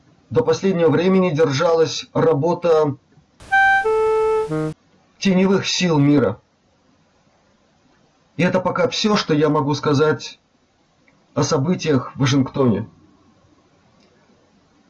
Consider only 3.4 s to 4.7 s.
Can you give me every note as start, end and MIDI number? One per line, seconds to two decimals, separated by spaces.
3.52 3.79 79
3.85 4.42 69
4.49 4.68 51